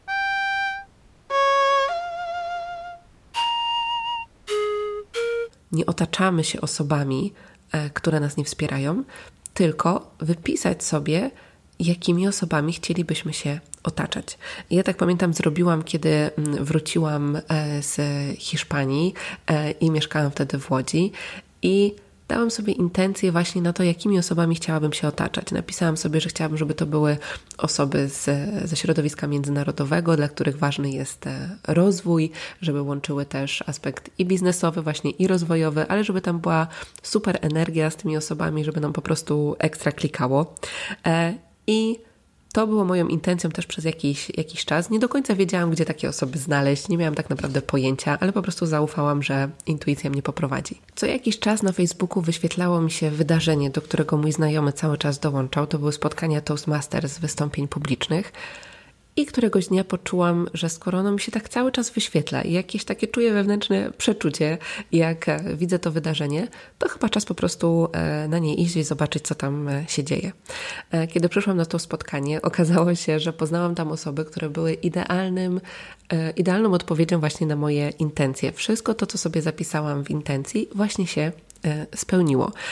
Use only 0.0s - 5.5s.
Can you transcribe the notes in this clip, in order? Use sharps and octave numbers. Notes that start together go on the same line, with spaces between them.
G5
C#5
F5
A#5
G#4
A#4